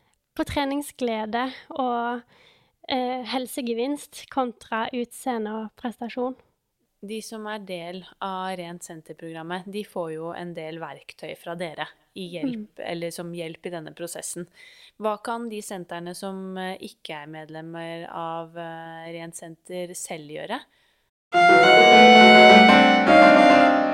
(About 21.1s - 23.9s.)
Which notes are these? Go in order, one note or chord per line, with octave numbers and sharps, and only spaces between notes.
F3 F5
E3 F#3
F#3 G#3 F#5
G#3 A#3
A3 B3
A3
F#3 G#3
F#3 G#3
G3 A3
C4 D4
C#4 D#4 F5
C4 D4
C4 D4 F5
C4 D4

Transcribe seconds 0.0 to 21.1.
på treningsglede og eh, helsegevinst kontra utseende og prestasjon de som er del av Rent senter-programmet, de får jo en del verktøy fra dere hjelp, mm. som hjelp i denne prosessen. Hva kan de sentrene som eh, ikke er medlemmer av eh, Rent senter, selv gjøre?